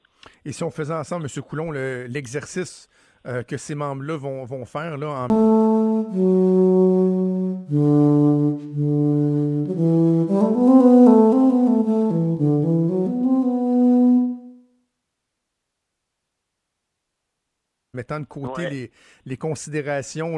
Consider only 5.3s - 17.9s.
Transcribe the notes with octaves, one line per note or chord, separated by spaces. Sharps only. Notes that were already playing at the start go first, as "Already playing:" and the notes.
Already playing: A3
F#3
D3
D3
F#3
E3
G3
A3
B3
C4
B3
A3
C4
B3
A3
A3
E3
D3
E3
F#3
B3
C4
B3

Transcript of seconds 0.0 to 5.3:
Et si on faisait ensemble, M. Coulon, l'exercice euh, que ces membres-là vont, vont faire là, en